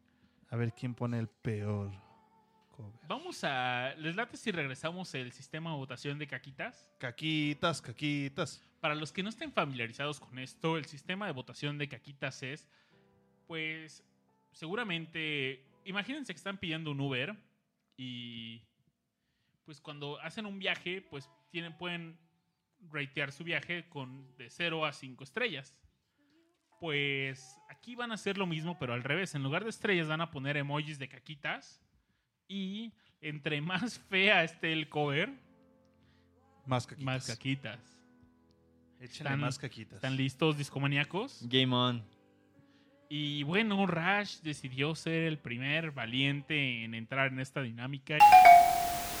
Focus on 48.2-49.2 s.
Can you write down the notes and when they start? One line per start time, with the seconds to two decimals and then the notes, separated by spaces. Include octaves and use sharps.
48.20 G#5
48.32 F#5
48.45 F5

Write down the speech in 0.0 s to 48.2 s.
A ver quién pone el peor cover. Vamos a. ¿Les late si regresamos el sistema de votación de caquitas? Caquitas, caquitas. Para los que no estén familiarizados con esto, el sistema de votación de caquitas es, pues, seguramente, imagínense que están pidiendo un Uber y, pues, cuando hacen un viaje, pues, tienen, pueden ratear su viaje con de 0 a 5 estrellas. Pues aquí van a hacer lo mismo, pero al revés. En lugar de estrellas van a poner emojis de caquitas y entre más fea esté el cover, Más caquitas. más caquitas. Échenle Están- más caquitas. ¿Están listos, discomaníacos? Game on. Y bueno, Rash decidió ser el primer valiente en entrar en esta dinámica.